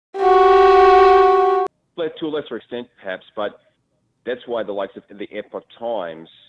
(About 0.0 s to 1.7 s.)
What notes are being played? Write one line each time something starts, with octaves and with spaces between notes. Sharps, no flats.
F#4 G4